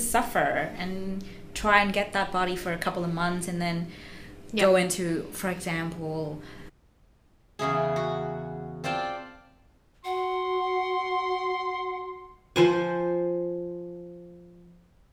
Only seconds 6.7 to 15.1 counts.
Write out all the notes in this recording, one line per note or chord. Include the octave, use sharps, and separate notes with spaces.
E2 C#3 E4 G#4
F#4
C4 F4 D5 G5 A5
F#4 F#5 C6
F3 C5 G#5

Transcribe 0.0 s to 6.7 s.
suffer and try and get that body for a couple of months and then go into, for example,